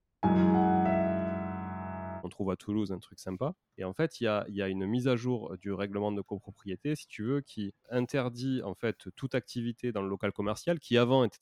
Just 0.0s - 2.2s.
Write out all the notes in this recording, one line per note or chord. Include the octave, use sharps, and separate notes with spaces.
F#2 E3 G#3 G#5
F#5
E5